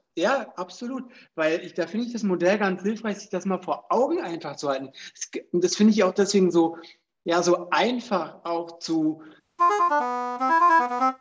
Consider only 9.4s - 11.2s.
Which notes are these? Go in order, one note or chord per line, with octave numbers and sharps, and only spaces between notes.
F4
G#4
F4
D4
B3
C4
E4
F4
E4
B3
B3
C4